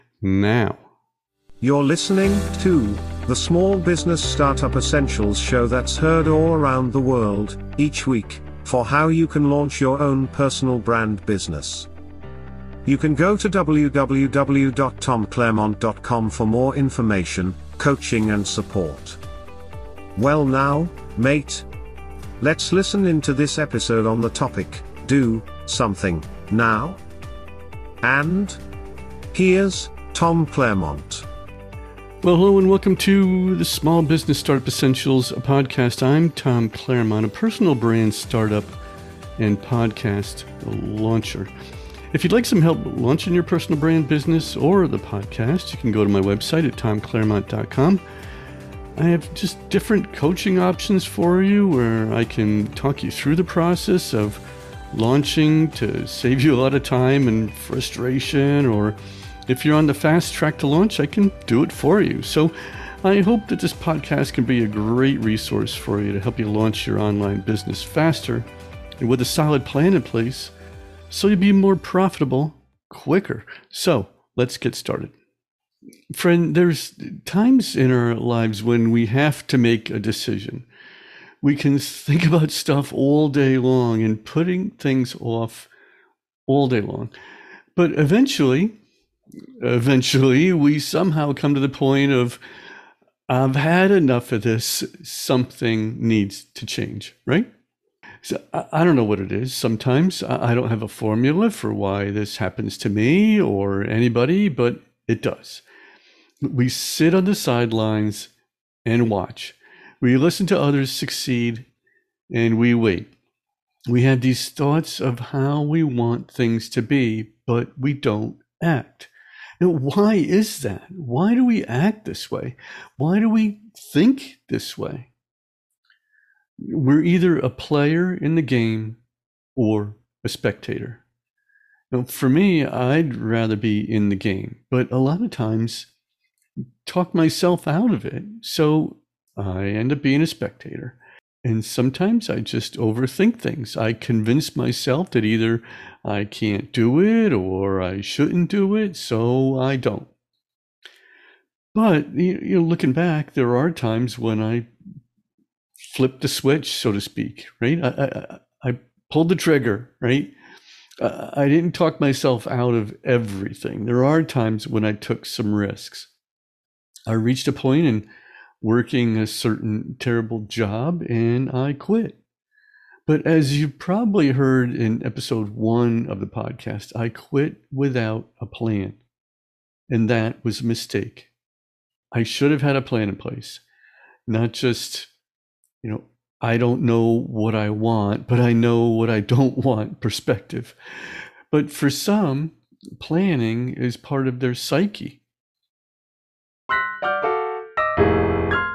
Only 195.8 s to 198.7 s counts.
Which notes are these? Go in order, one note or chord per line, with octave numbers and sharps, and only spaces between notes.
C6 E6 F#6 A#6 B6
D5 F#5 D6 F6 G6
F#4 A4 F5 D6
D#5 D6 E6 A#6
F1 D#2 A2 D#4 G#4
C6 F6 G#6